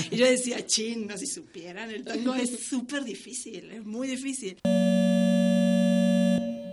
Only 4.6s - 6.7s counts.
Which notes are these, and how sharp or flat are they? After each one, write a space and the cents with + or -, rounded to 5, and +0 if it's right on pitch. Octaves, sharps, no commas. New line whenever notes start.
F#3 +0 A#3 +0 D5 -45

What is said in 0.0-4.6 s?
Y yo decía, chin, no si supieran, el tango es súper difícil, es muy difícil.